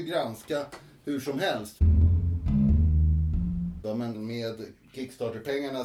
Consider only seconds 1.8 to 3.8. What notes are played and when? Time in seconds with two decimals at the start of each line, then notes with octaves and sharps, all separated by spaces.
1.81 E2 G#3
2.01 F2
2.46 D3 G#3
2.69 D#2
3.33 F3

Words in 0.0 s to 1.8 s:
granska hur som helst.